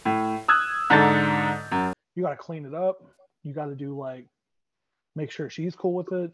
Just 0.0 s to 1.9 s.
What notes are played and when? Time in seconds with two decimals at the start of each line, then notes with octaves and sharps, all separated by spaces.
0.05 A2
0.48 D#6 E6 F#6 G#6
0.90 G#2 D3 A4 A#5 G6 A6
1.72 F#2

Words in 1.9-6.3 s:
you gotta clean it up. You gotta do like make sure she's cool with it.